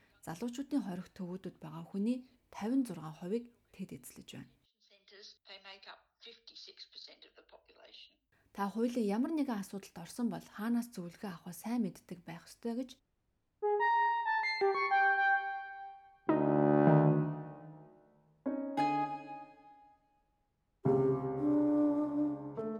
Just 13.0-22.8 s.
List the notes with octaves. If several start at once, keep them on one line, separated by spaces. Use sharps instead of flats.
G#4
A#5
A5
C7
G4
C#6
G5
G5
D2 D#4
D#3
C#4 D#4
D3 G#4 D#5 G#5
C#2 C3 G4
D4
A3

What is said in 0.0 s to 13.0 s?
залуучуудын хорих төвүүдүүд байгаа хүний 56%-ийг тэд эзлэж байна. Та хуулийн ямар нэгэн асуудалд орсон бол хаанаас зөвлөгөө авахаа сайн мэддэг байх ёстой гэж